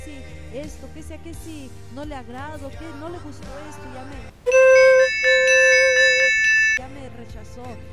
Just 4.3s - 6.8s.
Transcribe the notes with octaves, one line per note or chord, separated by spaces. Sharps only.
B4
C5 E7
C#7
A6
C5 A6
E7
C#7
A6
A6
E7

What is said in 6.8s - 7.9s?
ya me rechazó.